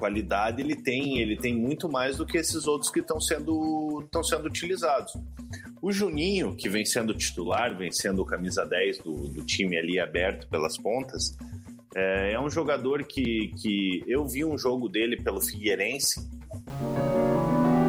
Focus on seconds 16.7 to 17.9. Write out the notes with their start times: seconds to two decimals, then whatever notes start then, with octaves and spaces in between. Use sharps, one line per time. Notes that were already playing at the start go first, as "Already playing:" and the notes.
Already playing: C#3
16.80 F#3 A#3 D4
16.96 C#3 C#5
17.14 F#3 A#3 D4
17.31 E3
17.48 B3 D4
17.64 E3 F#4
17.73 G4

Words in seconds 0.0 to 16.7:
Qualidade ele tem, ele tem muito mais do que esses outros que estão sendo, estão sendo utilizados. O Juninho, que vem sendo titular, vem sendo camisa 10 do, do time ali aberto pelas pontas, é, é um jogador que, que eu vi um jogo dele pelo Figueirense